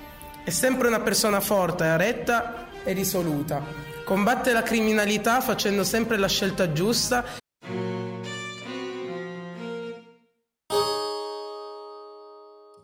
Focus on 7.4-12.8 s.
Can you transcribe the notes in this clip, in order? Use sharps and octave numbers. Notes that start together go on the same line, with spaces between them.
A#2 F#3 F#4
D5
B3 C4 F#4
F3
A#3 A#4
D#4 G#4 C#5